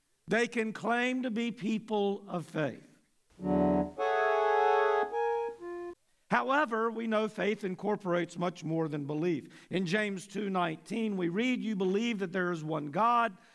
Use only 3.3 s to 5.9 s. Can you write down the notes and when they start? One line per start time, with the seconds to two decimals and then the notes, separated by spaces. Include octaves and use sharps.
3.40 E2 D3 F#3
3.99 G#4 A4 C#5 E5 F#5 G#5
5.12 A#4 G#5
5.60 F4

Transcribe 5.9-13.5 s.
However, we know faith incorporates much more than belief. In James 2:19 we read you believe that there is one God.